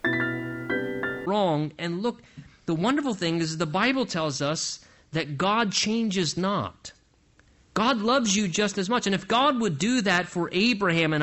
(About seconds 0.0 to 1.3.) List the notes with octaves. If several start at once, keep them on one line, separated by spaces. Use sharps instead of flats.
B2 B3 E4 A6
B6
F6 A6
C3 G3 B3 D4 G6 B6
F6 A6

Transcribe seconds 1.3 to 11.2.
wrong. And look, the wonderful thing is the Bible tells us that God changes not. God loves you just as much. And if God would do that for Abraham and